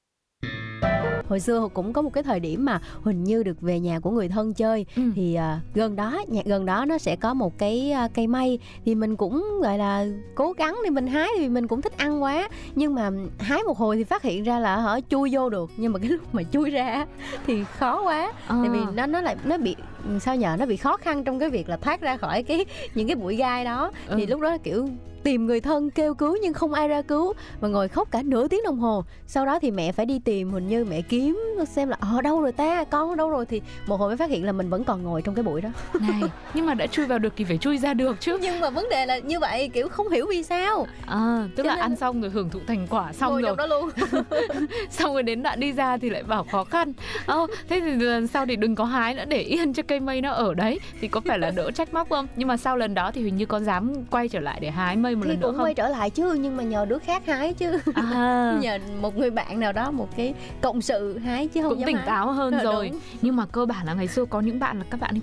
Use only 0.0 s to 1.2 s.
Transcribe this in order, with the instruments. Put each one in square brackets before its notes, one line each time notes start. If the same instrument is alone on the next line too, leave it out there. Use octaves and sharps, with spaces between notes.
[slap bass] A2
[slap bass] G#1 F#3 [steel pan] D5 E5 G5
[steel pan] A#4 D5